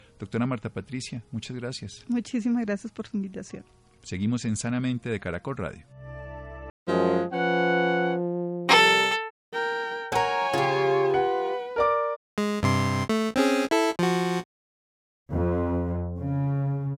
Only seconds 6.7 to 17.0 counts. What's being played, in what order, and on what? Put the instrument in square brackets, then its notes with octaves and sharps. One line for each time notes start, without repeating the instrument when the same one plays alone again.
[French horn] F#2 [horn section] F3 G#3
[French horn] F3 [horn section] C#4 B4 F#5
[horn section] C3 G3 A#4 [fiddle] A4
[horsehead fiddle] A#4 G5
[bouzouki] A4 A#4 [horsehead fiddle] C#5 G#5 [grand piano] F#5 A#5
[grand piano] C#3 [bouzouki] F4 G4
[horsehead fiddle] B4 [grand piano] F#5
[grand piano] A#4 D5 D6
[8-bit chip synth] G#3
G2 C3 C6
A3
C4 C#4 G#4
E4 A4
F3 F#4
[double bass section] F2
C#3